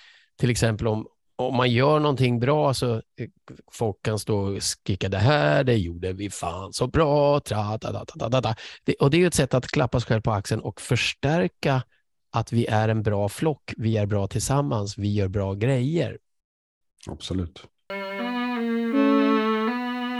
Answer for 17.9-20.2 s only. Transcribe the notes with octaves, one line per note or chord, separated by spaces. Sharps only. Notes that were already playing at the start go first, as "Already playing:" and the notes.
Already playing: G3
B3
A#3
A3 C#4
B3